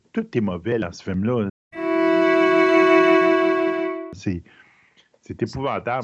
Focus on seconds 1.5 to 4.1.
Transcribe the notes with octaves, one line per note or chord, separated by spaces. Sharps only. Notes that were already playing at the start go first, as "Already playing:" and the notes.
E4 F#4